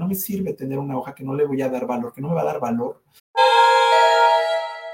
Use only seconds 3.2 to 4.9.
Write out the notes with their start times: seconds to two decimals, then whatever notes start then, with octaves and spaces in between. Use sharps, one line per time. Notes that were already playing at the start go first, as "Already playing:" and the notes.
3.38 A#4 C5 G#5
3.92 E5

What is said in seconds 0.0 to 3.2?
No me sirve tener una hoja que no le voy a dar valor, que no me va a dar valor.